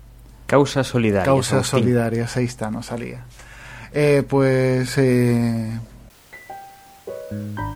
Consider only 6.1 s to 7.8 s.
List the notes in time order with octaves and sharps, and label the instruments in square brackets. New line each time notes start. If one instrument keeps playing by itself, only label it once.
[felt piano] B6
G5
B4 C#5 D#5
[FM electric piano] G#2
[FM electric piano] G#1 B5 G6 [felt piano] D4 A#5